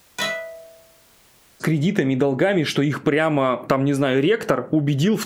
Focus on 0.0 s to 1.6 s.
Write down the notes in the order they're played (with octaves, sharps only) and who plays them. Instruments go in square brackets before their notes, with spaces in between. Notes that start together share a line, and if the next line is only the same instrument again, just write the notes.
[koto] B4 D#5 E5